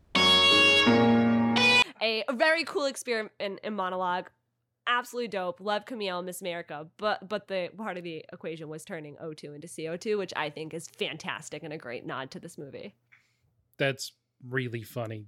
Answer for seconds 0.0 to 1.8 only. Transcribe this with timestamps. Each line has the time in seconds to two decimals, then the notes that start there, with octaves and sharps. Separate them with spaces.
0.15 F#2 F#3 C#5
0.51 G#2 G#3
0.86 A#2 A#3
1.58 B4